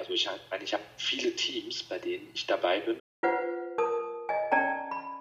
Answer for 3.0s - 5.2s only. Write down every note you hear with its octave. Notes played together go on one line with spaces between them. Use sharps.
F4 B4 C5 F#5
A#4 A5 D#6
D#5 G#5
C#4 D5 G5 A5 A#5
B5